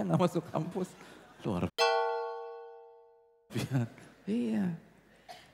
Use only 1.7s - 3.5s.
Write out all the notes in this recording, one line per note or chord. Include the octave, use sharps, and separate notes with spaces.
A#4 E5 G5 A5 C#6 F#6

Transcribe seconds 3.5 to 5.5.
biasa. Iya.